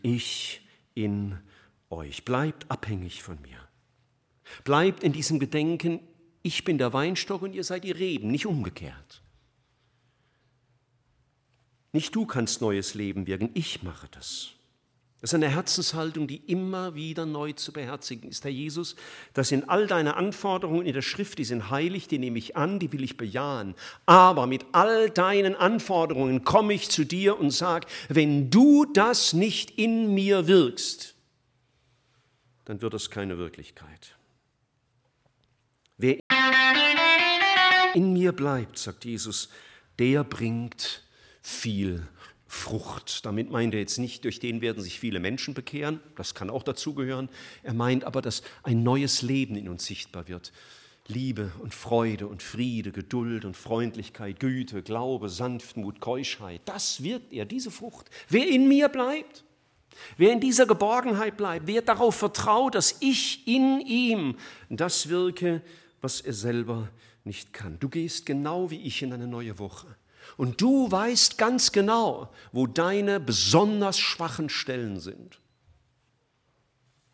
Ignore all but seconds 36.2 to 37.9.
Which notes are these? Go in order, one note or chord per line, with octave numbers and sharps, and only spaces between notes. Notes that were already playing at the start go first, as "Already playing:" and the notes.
C4
C4
D4
E4
F4
G4
F#4
F#4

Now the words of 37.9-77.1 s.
in mir bleibt, sagt Jesus, der bringt viel Frucht. Damit meint er jetzt nicht, durch den werden sich viele Menschen bekehren, das kann auch dazugehören. Er meint aber, dass ein neues Leben in uns sichtbar wird. Liebe und Freude und Friede, Geduld und Freundlichkeit, Güte, Glaube, Sanftmut, Keuschheit. Das wirkt er, diese Frucht. Wer in mir bleibt, wer in dieser Geborgenheit bleibt, wer darauf vertraut, dass ich in ihm das wirke, was er selber nicht kann. Du gehst genau wie ich in eine neue Woche. Und du weißt ganz genau, wo deine besonders schwachen Stellen sind.